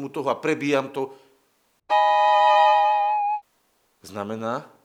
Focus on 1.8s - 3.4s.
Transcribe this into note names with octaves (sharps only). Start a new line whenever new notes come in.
D#5 G#5 B5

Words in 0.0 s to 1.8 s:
u toho a prebíjam to.